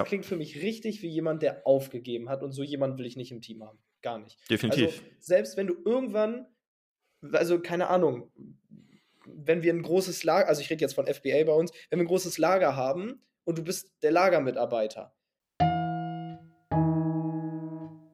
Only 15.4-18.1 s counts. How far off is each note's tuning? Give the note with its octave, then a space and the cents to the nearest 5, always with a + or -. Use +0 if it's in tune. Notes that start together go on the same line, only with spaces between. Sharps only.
E3 +0 F5 +25
E3 -40 D#4 +0 G#5 +0